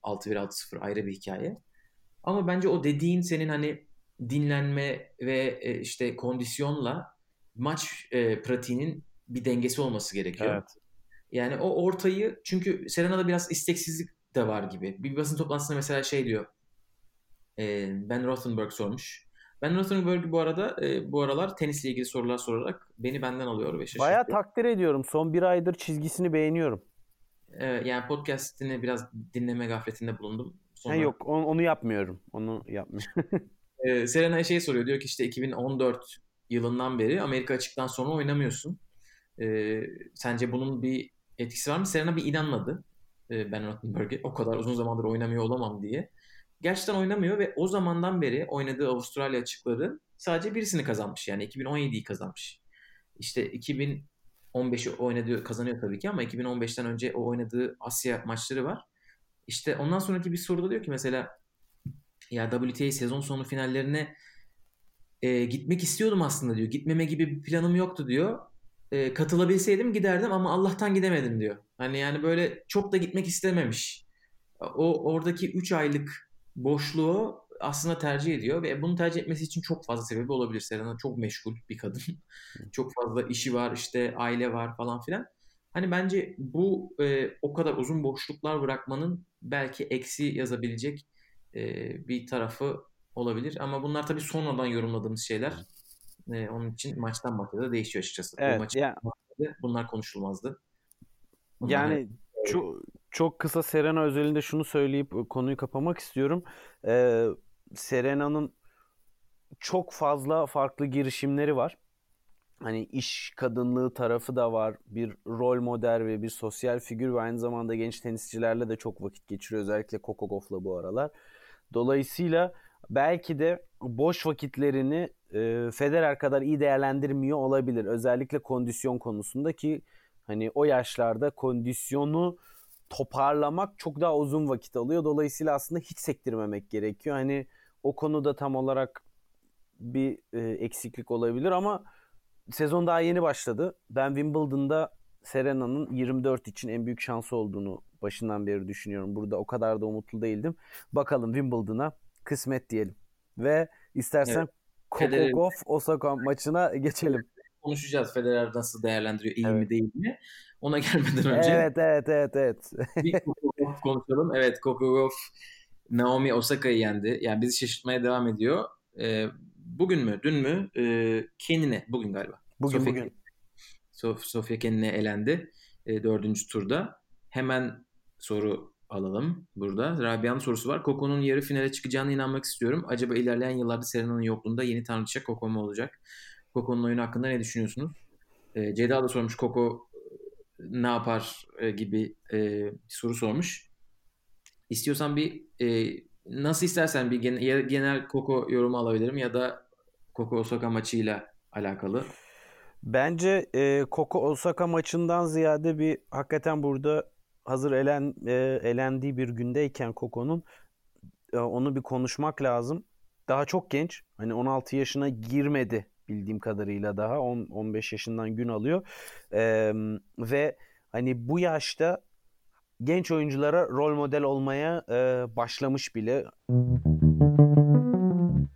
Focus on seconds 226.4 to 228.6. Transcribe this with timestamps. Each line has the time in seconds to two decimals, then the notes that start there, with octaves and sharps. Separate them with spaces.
226.49 B2
226.68 D#2
226.86 D#2
227.03 D#2
227.21 D3
227.39 D3
227.57 D3
227.74 B3
227.94 F#3
228.11 F3
228.29 C#2